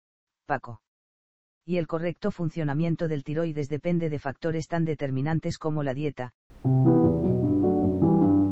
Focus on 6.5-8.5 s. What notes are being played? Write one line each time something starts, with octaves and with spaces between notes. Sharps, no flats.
C3
E3 B3 E4 G4
E2
B2 F#3
G2
F#3 A3 D4 F#4
F#2
E3 G3
G2